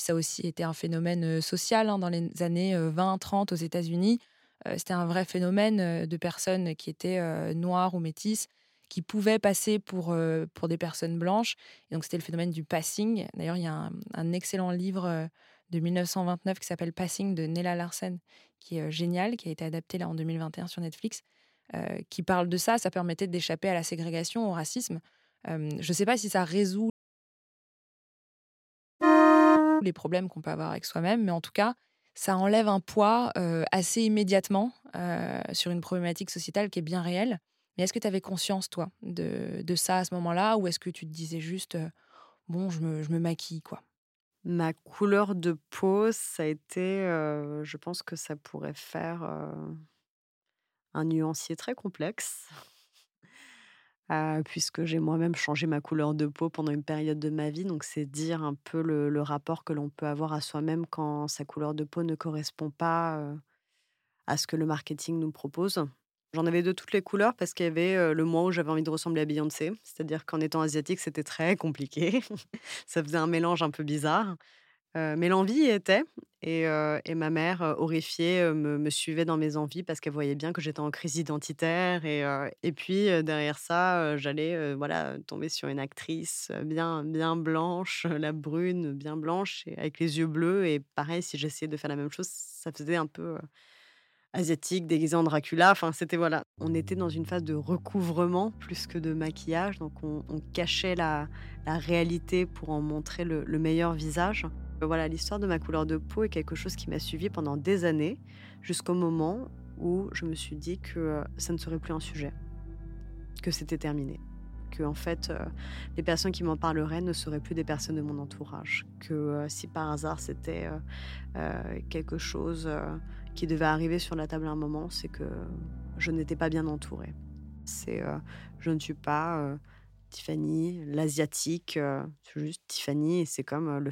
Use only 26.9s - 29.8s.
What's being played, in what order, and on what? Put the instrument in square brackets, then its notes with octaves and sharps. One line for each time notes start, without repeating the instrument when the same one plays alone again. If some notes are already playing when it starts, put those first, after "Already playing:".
[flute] D#4 [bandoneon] F4 D#5